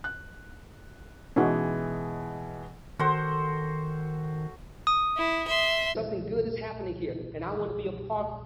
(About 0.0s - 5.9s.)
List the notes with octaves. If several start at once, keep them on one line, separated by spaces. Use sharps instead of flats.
F#6
B2 E3 G#3 C#4 D#4 F#4
D#3 F#4 A4 C5
D#6
E4
E5 C6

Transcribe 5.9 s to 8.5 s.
something good is happening here, and I want to be a part